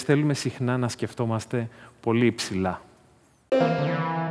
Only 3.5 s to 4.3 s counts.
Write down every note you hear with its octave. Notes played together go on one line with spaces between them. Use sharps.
C4
E3 A#3
D3
E3